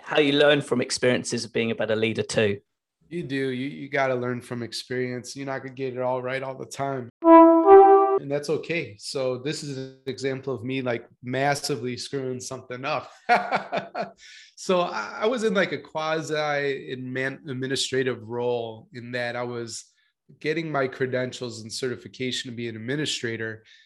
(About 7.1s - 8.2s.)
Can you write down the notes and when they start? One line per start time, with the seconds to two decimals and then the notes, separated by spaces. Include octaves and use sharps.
7.25 E4
7.66 G4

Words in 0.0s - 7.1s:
how you learn from experiences of being a better leader too. You do. You, you got to learn from experience. You're not to get it all right all the time.